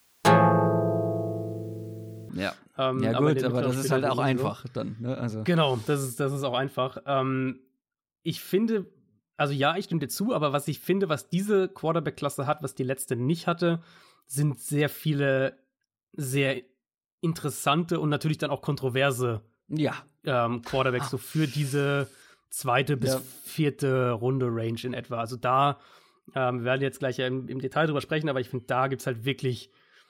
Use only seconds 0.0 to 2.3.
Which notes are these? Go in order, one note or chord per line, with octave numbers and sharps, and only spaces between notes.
A2 E3 F3 A3 G#4